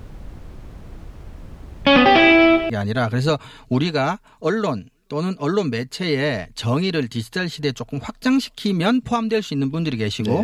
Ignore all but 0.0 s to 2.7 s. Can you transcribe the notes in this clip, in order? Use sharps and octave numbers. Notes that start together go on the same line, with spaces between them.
C#4
B3
G4
E4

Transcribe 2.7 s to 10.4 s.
게 아니라 그래서 우리가 언론 또는 언론 매체의 정의를 디지털 시대에 조금 확장시키면 포함될 수 있는 분들이 계시고